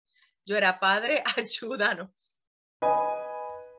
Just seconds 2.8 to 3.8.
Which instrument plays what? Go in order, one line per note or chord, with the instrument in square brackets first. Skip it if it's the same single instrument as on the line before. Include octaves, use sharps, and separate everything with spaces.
[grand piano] B4 D#5 G#5